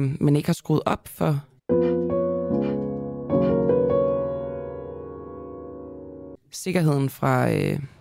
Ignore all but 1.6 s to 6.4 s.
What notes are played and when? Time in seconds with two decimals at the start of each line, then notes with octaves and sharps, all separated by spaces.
1.69 F2 F3 B3 B4
2.10 C#5
2.50 C#2 C#3 G#3 B3
3.30 D#2 C#3 F#3 C#5
3.49 A#4
3.69 B4
3.90 C#5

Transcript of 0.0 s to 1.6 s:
man ikke har skruet op for